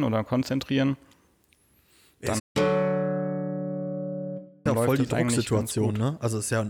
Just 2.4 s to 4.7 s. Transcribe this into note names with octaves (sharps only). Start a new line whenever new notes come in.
D3 F#3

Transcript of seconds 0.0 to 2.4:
oder konzentrieren, ist